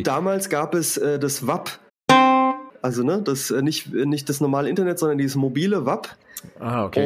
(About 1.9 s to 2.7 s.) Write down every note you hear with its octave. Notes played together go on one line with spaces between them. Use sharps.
C4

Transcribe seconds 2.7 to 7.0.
Also ne, das äh, nicht nicht das normale Internet, sondern dieses mobile WAP. Ah, okay.